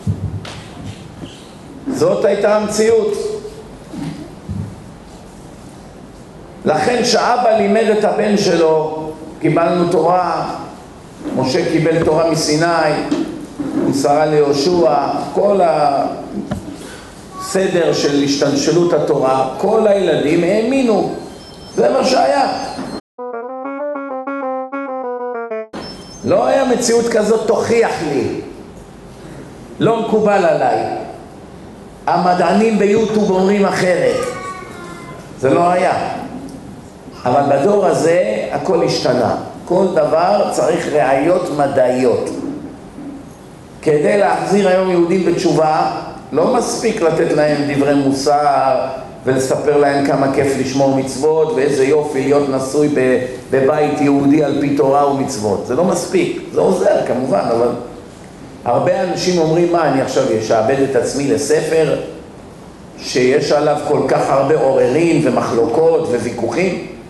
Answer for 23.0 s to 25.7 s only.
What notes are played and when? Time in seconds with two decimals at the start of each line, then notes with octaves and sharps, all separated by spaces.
23.19 B3
23.33 A#3
23.42 B3
23.49 C4
23.65 C#4
23.79 D4
23.95 C#4
24.10 C4
24.27 C#4
24.42 C4
24.73 C#4
24.88 C4
25.04 B3
25.20 B3
25.34 A#3
25.51 A3